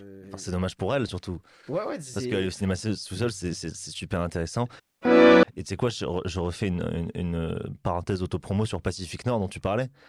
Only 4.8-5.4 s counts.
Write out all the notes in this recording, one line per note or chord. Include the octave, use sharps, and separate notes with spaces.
F#3 B3 C#4 E4 B4 D5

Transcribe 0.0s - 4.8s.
euh, Enfin, c'est dommage pour elle surtout. Ouais, ouais, Parce que le cinéma tout seul, c'est super intéressant.